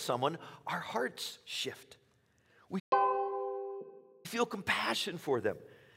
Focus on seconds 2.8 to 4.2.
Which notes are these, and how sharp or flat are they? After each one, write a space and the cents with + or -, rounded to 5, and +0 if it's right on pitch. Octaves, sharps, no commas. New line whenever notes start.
G4 +15 C5 -40